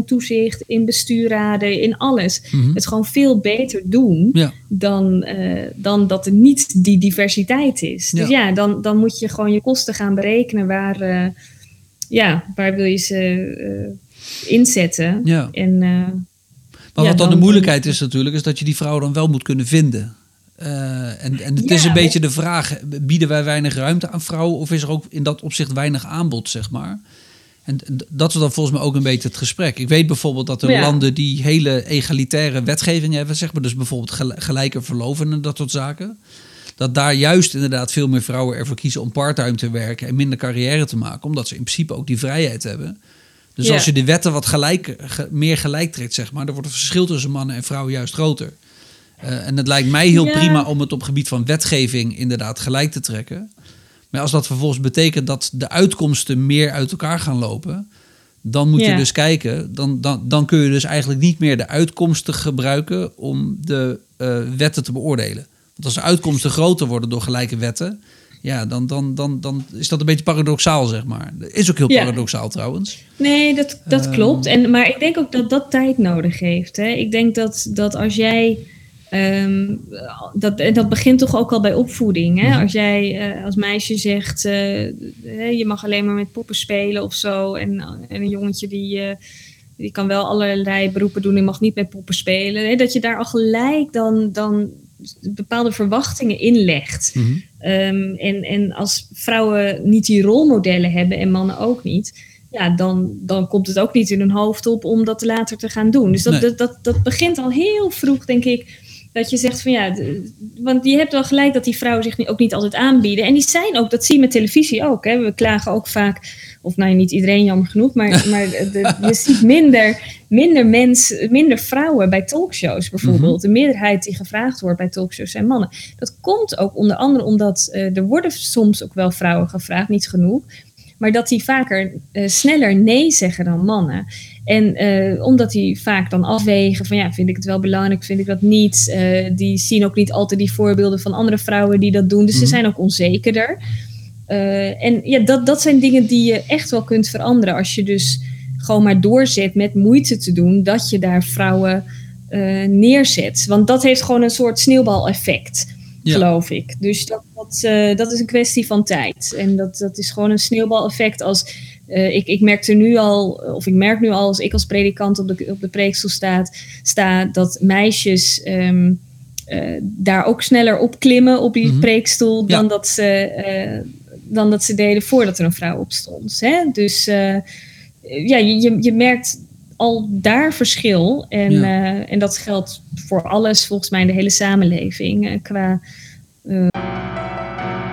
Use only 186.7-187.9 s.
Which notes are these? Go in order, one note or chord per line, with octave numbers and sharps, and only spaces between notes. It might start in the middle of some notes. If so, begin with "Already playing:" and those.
C2 A#2 F#3 G5
F#5
E5
E5
C2 A#2 F#3 F#5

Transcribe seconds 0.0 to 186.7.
toezicht, in bestuurraden, in alles, mm -hmm. het gewoon veel beter doen ja. dan, uh, dan dat er niet die diversiteit is. Dus ja, ja dan, dan moet je gewoon je kosten gaan berekenen waar, uh, ja, waar wil je ze uh, inzetten. Ja. En maar ja, wat dan, dan de moeilijkheid is natuurlijk, is dat je die vrouw dan wel moet kunnen vinden. Uh, en, en het ja, is een beetje de vraag, bieden wij weinig ruimte aan vrouwen of is er ook in dat opzicht weinig aanbod, zeg maar? En dat is dan volgens mij ook een beetje het gesprek. Ik weet bijvoorbeeld dat er ja. landen die hele egalitaire wetgeving hebben, zeg maar, dus bijvoorbeeld gelijke verloven en dat soort zaken. Dat daar juist inderdaad veel meer vrouwen ervoor kiezen om parttime te werken en minder carrière te maken, omdat ze in principe ook die vrijheid hebben. Dus ja. als je de wetten wat gelijk, meer gelijk trekt, zeg maar, dan wordt het verschil tussen mannen en vrouwen juist groter. Uh, en het lijkt mij heel ja. prima om het op gebied van wetgeving inderdaad gelijk te trekken. Maar als dat vervolgens betekent dat de uitkomsten meer uit elkaar gaan lopen, dan moet ja. je dus kijken, dan, dan, dan kun je dus eigenlijk niet meer de uitkomsten gebruiken om de uh, wetten te beoordelen. Want als de uitkomsten groter worden door gelijke wetten, ja, dan, dan, dan, dan is dat een beetje paradoxaal, zeg maar. Is ook heel ja. paradoxaal trouwens. Nee, dat, dat uh, klopt. En, maar ik denk ook dat dat tijd nodig heeft. Hè? Ik denk dat, dat als jij Um, dat, dat begint toch ook al bij opvoeding. Hè? Mhm. Als jij uh, als meisje zegt, uh, je mag alleen maar met poppen spelen of zo. En, en een jongetje die, uh, die kan wel allerlei beroepen doen, die mag niet met poppen spelen. Hè? Dat je daar al gelijk dan, dan bepaalde verwachtingen inlegt. Mm um, en, en als vrouwen niet die rolmodellen hebben en mannen ook niet ja, dan, dan komt het ook niet in hun hoofd op om dat later te gaan doen. Dus dat, dat, dat, dat, begint al heel vroeg, denk ik. Dat je zegt van ja, want je hebt wel gelijk dat die vrouwen zich ook niet altijd aanbieden. En die zijn ook, dat zie je met televisie ook. Hè. We klagen ook vaak, of nou niet iedereen jammer genoeg, maar, maar de, je ziet minder, minder, mens, minder vrouwen bij talkshows bijvoorbeeld. Mhm. De meerderheid die gevraagd wordt bij talkshows zijn mannen. Dat komt ook onder andere omdat uh, er worden soms ook wel vrouwen gevraagd, niet genoeg maar dat die vaker uh, sneller nee zeggen dan mannen. En uh, omdat die vaak dan afwegen van ja, vind ik het wel belangrijk, vind ik dat niet. Uh, die zien ook niet altijd die voorbeelden van andere vrouwen die dat doen. Dus ze mhm. zijn ook onzekerder. en ja, dat, dat zijn dingen die je echt wel kunt veranderen als je dus gewoon maar doorzet met moeite te doen dat je daar vrouwen neerzet. Want dat heeft gewoon een soort sneeuwbaleffect geloof ik. Dus dat, dat, uh, dat is een kwestie van tijd. En dat, dat is gewoon een sneeuwbaleffect als... Uh, ik, ik merk er nu al, of ik merk nu al als ik als predikant op de, op de preekstoel sta, sta dat meisjes um, uh, daar ook sneller op klimmen op die mm -hmm. preekstoel dan, dat ze, dan dat ze deden voordat er een vrouw op stond. Hè? Dus ja, je, je merkt al daar verschil. En, ja. en dat geldt voor alles, volgens mij, in de hele samenleving. Qua